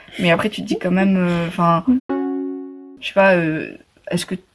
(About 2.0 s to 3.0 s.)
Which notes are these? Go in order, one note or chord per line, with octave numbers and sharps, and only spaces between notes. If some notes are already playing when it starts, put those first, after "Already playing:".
C#4 F#4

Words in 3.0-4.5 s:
je sais pas, euh, est-ce que